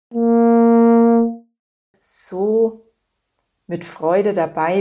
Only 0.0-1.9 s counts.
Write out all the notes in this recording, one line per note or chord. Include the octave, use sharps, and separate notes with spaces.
A#3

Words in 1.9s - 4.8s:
so mit Freude dabei